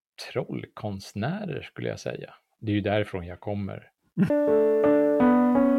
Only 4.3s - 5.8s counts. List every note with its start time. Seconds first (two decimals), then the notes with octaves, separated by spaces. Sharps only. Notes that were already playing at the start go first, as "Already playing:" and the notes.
Already playing: D4
4.47 A3
4.84 D4
5.20 B3
5.55 C#4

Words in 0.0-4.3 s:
trollkonstnärer skulle jag säga. Det är ju därifrån jag kommer.